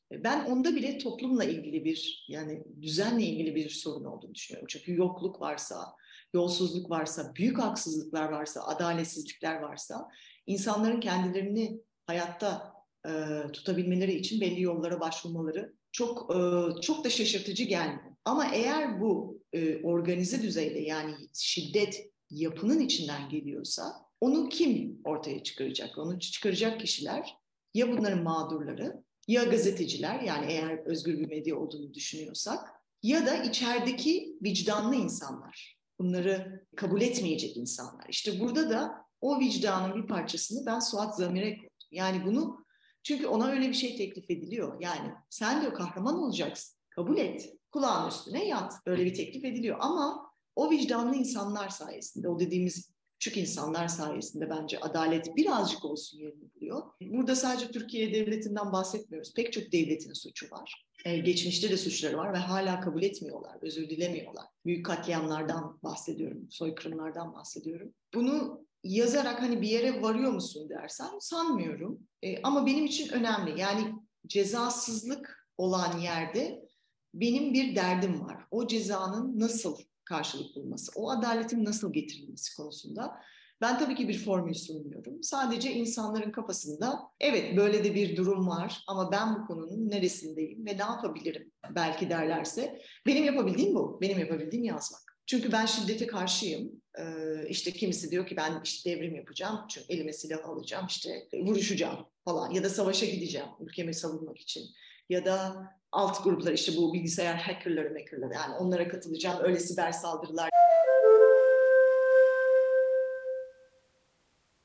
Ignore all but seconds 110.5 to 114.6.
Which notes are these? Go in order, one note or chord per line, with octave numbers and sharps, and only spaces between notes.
F5
E5
C5
A4
C5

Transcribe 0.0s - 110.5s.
Ben onda bile toplumla ilgili bir yani düzenle ilgili bir sorun olduğunu düşünüyorum. Çünkü yokluk varsa, yolsuzluk varsa, büyük haksızlıklar varsa, adaletsizlikler varsa insanların kendilerini hayatta e, tutabilmeleri için belli yollara başvurmaları çok e, çok da şaşırtıcı gelmiyor. Ama eğer bu e, organize düzeyde yani şiddet yapının içinden geliyorsa onu kim ortaya çıkaracak? Onu çıkaracak kişiler ya bunların mağdurları ya gazeteciler yani eğer özgür bir medya olduğunu düşünüyorsak ya da içerideki vicdanlı insanlar. Bunları kabul etmeyecek insanlar. İşte burada da o vicdanın bir parçasını ben Suat Zamir'e koydum. Yani bunu çünkü ona öyle bir şey teklif ediliyor. Yani sen diyor kahraman olacaksın. Kabul et. Kulağın üstüne yat. Böyle bir teklif ediliyor. Ama o vicdanlı insanlar sayesinde, o dediğimiz küçük insanlar sayesinde bence adalet birazcık olsun yerini buluyor. Burada sadece Türkiye devletinden bahsetmiyoruz. Pek çok devletin suçu var. Ee, geçmişte de suçları var ve hala kabul etmiyorlar, özür dilemiyorlar. Büyük katliamlardan bahsediyorum, soykırımlardan bahsediyorum. Bunu yazarak hani bir yere varıyor musun dersen sanmıyorum. E, ama benim için önemli. Yani cezasızlık olan yerde benim bir derdim var. O cezanın nasıl karşılık bulması, o adaletin nasıl getirilmesi konusunda ben tabii ki bir formül sunmuyorum. Sadece insanların kafasında evet böyle de bir durum var ama ben bu konunun neresindeyim ve ne yapabilirim belki derlerse benim yapabildiğim bu. Benim yapabildiğim yazmak. Çünkü ben şiddete karşıyım. Ee, işte kimisi diyor ki ben işte devrim yapacağım, çünkü elime silah alacağım, işte vuruşacağım falan ya da savaşa gideceğim ülkemi savunmak için. Ya da alt gruplar işte bu bilgisayar hackerları hackerları yani onlara katılacağım, öyle siber saldırılar